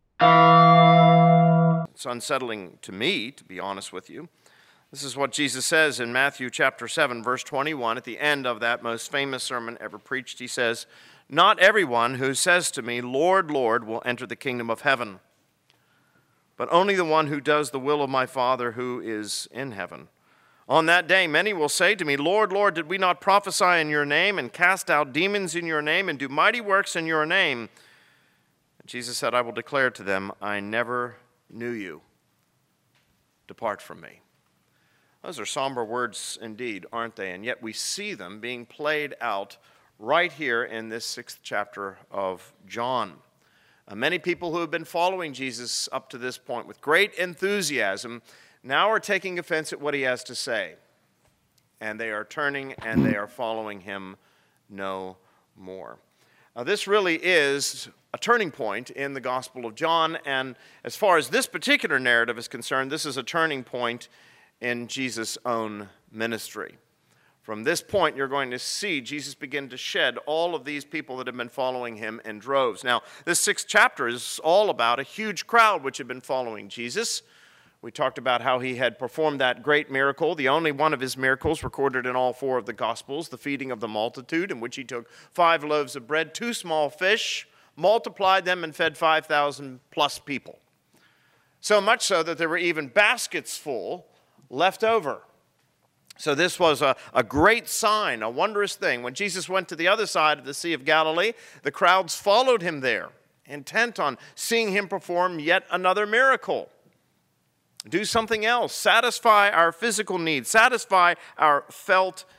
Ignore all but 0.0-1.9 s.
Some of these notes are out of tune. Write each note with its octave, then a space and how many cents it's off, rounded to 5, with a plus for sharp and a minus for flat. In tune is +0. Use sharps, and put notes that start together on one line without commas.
E3 +0 F5 +0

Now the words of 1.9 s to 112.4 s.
It's unsettling to me, to be honest with you. This is what Jesus says in Matthew chapter 7, verse 21, at the end of that most famous sermon ever preached. He says, Not everyone who says to me, Lord, Lord, will enter the kingdom of heaven, but only the one who does the will of my Father who is in heaven. On that day, many will say to me, Lord, Lord, did we not prophesy in your name and cast out demons in your name and do mighty works in your name? And Jesus said, I will declare to them, I never knew you. Depart from me. Those are somber words indeed, aren't they? And yet we see them being played out right here in this sixth chapter of John. Uh, many people who have been following Jesus up to this point with great enthusiasm now are taking offense at what he has to say. And they are turning and they are following him no more. Now, this really is a turning point in the Gospel of John. And as far as this particular narrative is concerned, this is a turning point in Jesus' own ministry. From this point, you're going to see Jesus begin to shed all of these people that have been following him in droves. Now, this sixth chapter is all about a huge crowd which had been following Jesus. We talked about how he had performed that great miracle, the only one of his miracles recorded in all four of the Gospels, the feeding of the multitude, in which he took five loaves of bread, two small fish, multiplied them, and fed 5,000 plus people. So much so that there were even baskets full left over. So, this was a, a great sign, a wondrous thing. When Jesus went to the other side of the Sea of Galilee, the crowds followed him there, intent on seeing him perform yet another miracle. Do something else, satisfy our physical needs, satisfy our felt